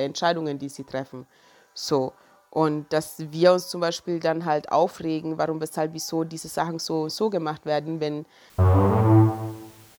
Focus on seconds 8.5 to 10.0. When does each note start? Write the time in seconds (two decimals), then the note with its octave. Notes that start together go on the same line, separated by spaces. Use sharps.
8.58 F#2
8.73 G2
8.90 A2
9.05 A2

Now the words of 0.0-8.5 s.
Entscheidungen, die sie treffen. So. Und dass wir uns zum Beispiel dann halt aufregen, warum, weshalb, wieso diese Sachen so so gemacht werden, wenn